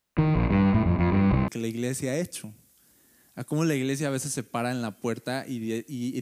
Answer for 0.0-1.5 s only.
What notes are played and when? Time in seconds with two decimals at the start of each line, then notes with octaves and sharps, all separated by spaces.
0.18 D#3
0.35 A#1
0.51 G2
0.74 A2
0.86 F2
0.99 F2
1.12 G2
1.31 C2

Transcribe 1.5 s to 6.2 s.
que la iglesia ha hecho, a cómo la iglesia a veces se para en la puerta y,